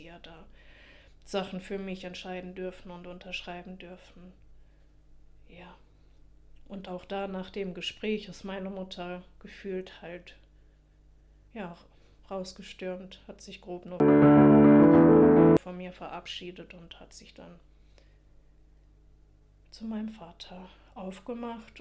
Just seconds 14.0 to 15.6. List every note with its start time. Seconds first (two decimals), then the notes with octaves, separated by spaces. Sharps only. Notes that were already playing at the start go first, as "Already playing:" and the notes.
Already playing: D2 D3 A3
14.08 D4
14.22 D3
14.37 D2
14.50 A3
14.64 D4
14.79 E3
14.93 E2
15.08 A3
15.22 E2
15.36 E3